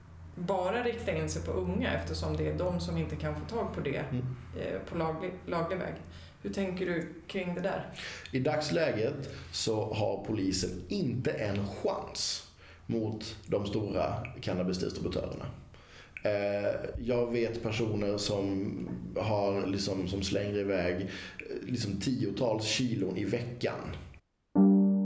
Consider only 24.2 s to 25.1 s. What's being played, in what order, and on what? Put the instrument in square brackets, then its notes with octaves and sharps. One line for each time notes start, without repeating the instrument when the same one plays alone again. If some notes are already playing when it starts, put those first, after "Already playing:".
[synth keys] G3 A#3 D4